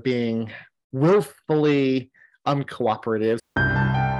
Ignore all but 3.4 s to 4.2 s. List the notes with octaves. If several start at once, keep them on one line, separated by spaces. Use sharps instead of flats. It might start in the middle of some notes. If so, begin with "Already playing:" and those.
C2 G6
A5
G5